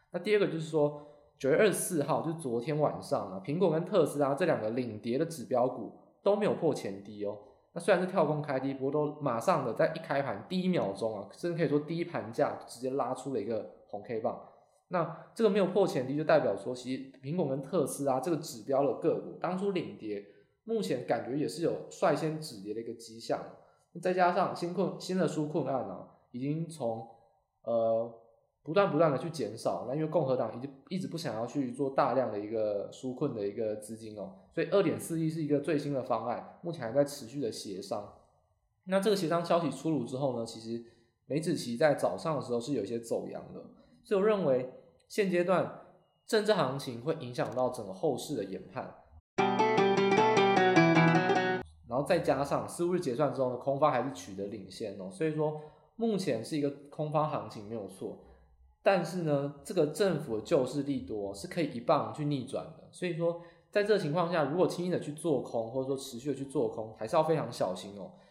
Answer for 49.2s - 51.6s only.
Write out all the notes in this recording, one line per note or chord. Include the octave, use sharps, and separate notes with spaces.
B2 G3 G4
A3 A4
G3 G4
G3 G4
G4
B2 A3 A4
G3 G4
F#3 F#4
E3 E4
B2 E3 E4
E4
F#3 F#4
G4
F#3 F#4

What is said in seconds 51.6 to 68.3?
然后再加上四五日结算之后呢，空方还是取得领先哦，所以说目前是一个空方行情没有错。但是呢，这个政府的救市利多是可以一棒去逆转的，所以说在这个情况下，如果轻易的去做空，或者说持续的去做空，还是要非常小心哦。